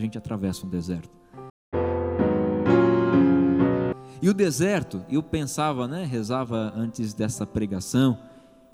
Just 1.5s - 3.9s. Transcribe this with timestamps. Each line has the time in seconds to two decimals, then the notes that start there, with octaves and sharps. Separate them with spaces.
1.73 F1 F2 F3 B3
2.19 G#2 D#3 F#3 B3
2.66 A#2 F#3 C#4 F4
3.12 F#2 C#3 F3
3.59 C#2 B2 F#3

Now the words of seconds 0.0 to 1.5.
gente atravessa um deserto.